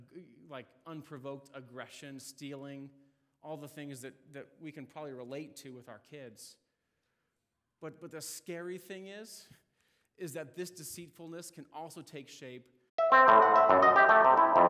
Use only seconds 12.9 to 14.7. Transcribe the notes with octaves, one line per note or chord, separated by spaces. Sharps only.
E5
C4
A2
F#5
E5
F#2
D#5
G4
A3
C3
E4
F2